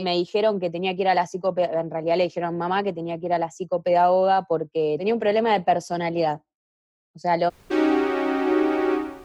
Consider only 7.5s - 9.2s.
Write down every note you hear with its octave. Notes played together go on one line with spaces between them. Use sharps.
C#4 D#4 F#4 G4